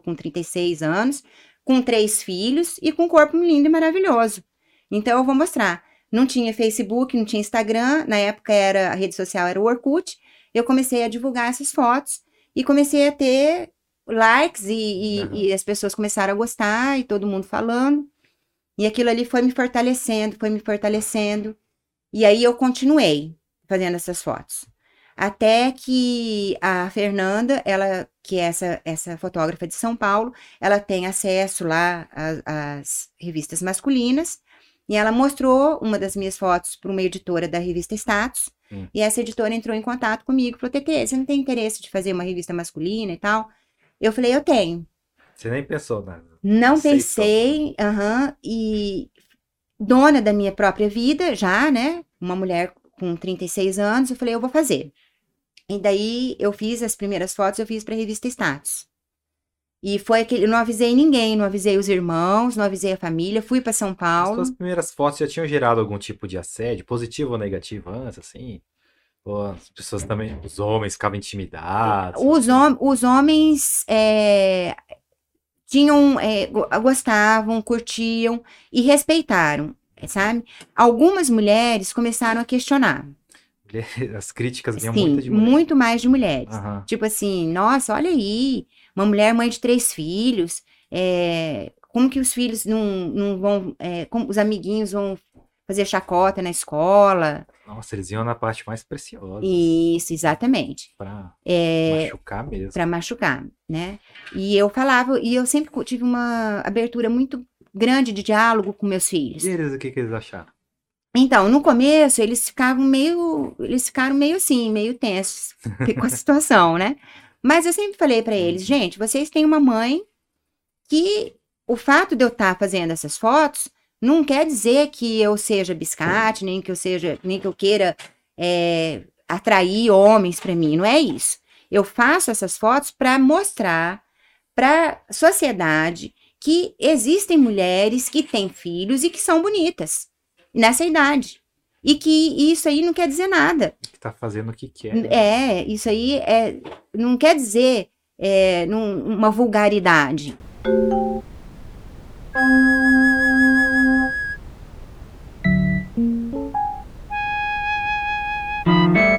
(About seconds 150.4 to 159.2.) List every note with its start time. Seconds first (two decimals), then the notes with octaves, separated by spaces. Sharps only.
150.65 A3 F#4 G4 C5
150.91 G5
152.35 C4 G#6
155.44 G#1 D2 D3 F#3 E5 B6
155.97 A#3
156.33 C#4 A4
156.54 G5 G#5
157.10 G#5
158.66 D#3 F3 B5
158.95 G3 A3 E4 C#7